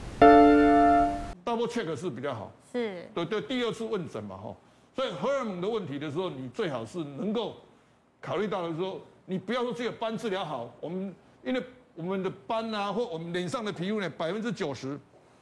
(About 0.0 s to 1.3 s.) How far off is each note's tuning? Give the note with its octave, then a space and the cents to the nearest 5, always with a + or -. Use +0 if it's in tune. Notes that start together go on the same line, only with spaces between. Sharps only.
D4 +0 A4 +0 F5 -10